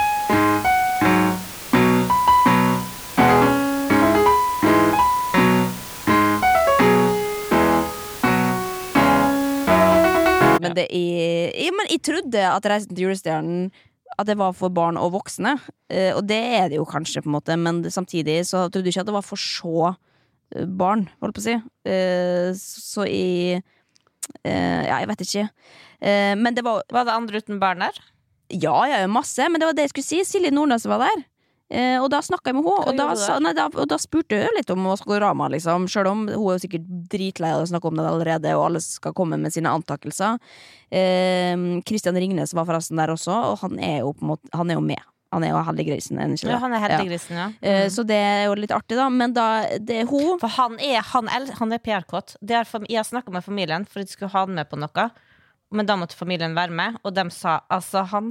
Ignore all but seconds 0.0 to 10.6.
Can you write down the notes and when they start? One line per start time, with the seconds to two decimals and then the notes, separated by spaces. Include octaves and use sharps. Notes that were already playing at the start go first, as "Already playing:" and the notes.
Already playing: G#5
0.29 G#2 G#3
0.65 F#5
1.01 G#2 F#3
1.73 B2 F#3
2.10 B5
2.28 B5
2.46 B2 F#3
3.18 E2 B2 G#3 F#5
3.29 G#4
3.42 C#4
3.90 G#2 G#3 C#4
4.02 E4
4.15 G#4
4.26 B5
4.62 G#2 E3 G#3
4.93 G#5
4.99 B5
5.34 B2 F#3
6.07 G#2 G#3
6.42 F#5
6.55 E5
6.67 C#5
6.79 B2 F#3 G#4
7.51 E2 E3 G#3
8.23 B2 F#3 F#4
8.95 E2 C#3 G#3 C#4
9.67 F#2 F#3 E4
9.80 E4
9.92 E4
10.04 F#4
10.15 E4
10.26 F#4
10.40 C#3 E3 G#3